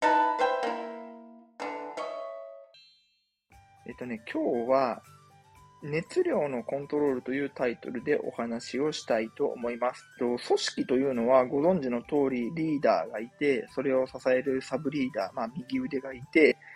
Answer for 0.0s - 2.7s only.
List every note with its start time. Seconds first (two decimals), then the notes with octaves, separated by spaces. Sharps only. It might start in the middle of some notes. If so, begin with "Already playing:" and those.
0.02 D#4 E4 B4 A5
0.39 B4 C5 E5 G5
0.63 A#3 E4
1.60 D3 E3
1.97 C#5 D#5 E5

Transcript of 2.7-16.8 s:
えっとね、今日は、熱量のコントロールというタイトルでお話をしたいと思います。組織というのはご存知の通りリーダーがいて、それを支えるサブリーダー、まあ右腕がいて、